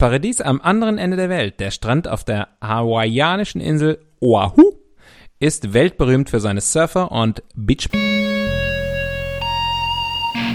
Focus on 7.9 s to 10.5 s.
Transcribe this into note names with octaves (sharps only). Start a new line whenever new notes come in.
G#3 C#5
F1
A#5
B1 A#3